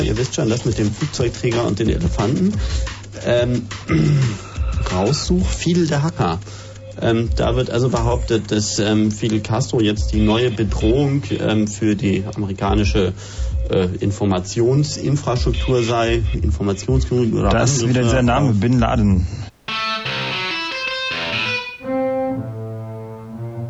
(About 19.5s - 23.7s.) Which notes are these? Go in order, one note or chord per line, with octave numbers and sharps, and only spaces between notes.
A3
C2
F#3
E4
C5
C5
E2
A2
B4
C4
A2
A#2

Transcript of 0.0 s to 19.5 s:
Ihr wisst schon, das mit dem Flugzeugträger und den Elefanten. Ähm, raussuch Fidel der Hacker. Ähm, da wird also behauptet, dass ähm, Fidel Castro jetzt die neue Bedrohung ähm, für die amerikanische äh, Informationsinfrastruktur sei, Informationskrieg oder Da ist wieder der Name Bin Laden.